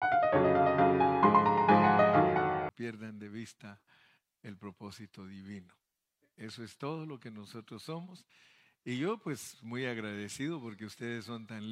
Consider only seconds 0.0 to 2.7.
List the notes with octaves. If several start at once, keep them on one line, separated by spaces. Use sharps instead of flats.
F#5
F5
D#5
F2 C#3 F#3 C#5
D#5
F5
D#5
F2 C#3 F#3 F5
G#5
G#2 F3 G#3 C6
C6
A#5
A#5
G#2 F3 G#3 G#5
F#5
D#5
F2 D#3 F#3 F5
F#5